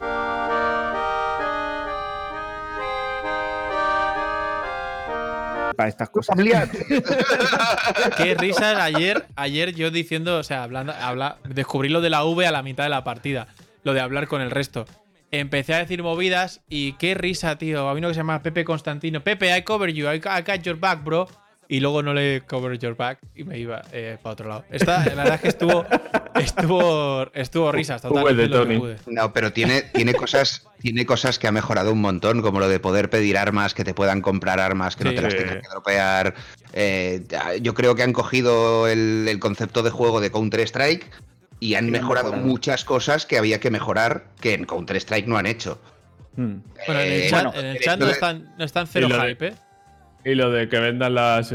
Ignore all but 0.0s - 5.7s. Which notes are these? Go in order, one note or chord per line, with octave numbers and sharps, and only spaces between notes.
A#3 D4 G4 A#4 F5
A#3 D#4 A#4 D5
G4 A#4 D#5
D4 G#4 D#5 G#5
G#4 D5 G5
D#4 G#4 D#5 G#5
G#4 C5 G5
D#4 G#4 C5 G5
D#4 G4 D5 G5
D#4 G#4 D5 G#5
G4 C5 F5 G#5
A#3 D#4 A#4 D#5
D4 F4 A#4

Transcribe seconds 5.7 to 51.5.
para estas cosas. Qué risas ayer, ayer yo diciendo, o sea, hablando, habla, descubrí lo de la V a la mitad de la partida, lo de hablar con el resto. Empecé a decir movidas y qué risa, tío. Había uno que se llama Pepe Constantino. Pepe, I cover you, I got your back, bro y luego no le cover your back y me iba eh, para otro lado. Esta, la verdad es que estuvo, estuvo, estuvo risas totalmente. No, pero tiene, tiene, cosas, tiene cosas que ha mejorado un montón, como lo de poder pedir armas, que te puedan comprar armas, que no te las tengas que dropear. Eh, yo creo que han cogido el, concepto de juego de Counter-Strike y han mejorado, muchas cosas que había que mejorar que en Counter-Strike no han hecho. Hmm. Bueno, en el eh, chat, en el chat no, están, no están cero hype, ¿eh? Y lo de que vendan las